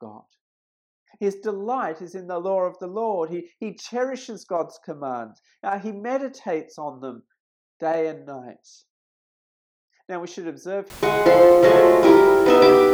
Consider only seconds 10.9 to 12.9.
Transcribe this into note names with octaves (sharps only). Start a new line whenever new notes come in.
G#3 F#5
F3 A4 C6
F3 F#3 G#3 A3
G3 E4 A#4
B3 D#4 E5
G4 B5 D6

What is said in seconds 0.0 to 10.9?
God. His delight is in the law of the Lord. He, he cherishes God's commands. Uh, he meditates on them day and night. Now, we should observe